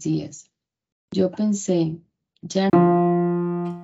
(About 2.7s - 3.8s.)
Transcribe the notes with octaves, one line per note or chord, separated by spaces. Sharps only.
F3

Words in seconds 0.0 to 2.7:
días. Yo pensé, ya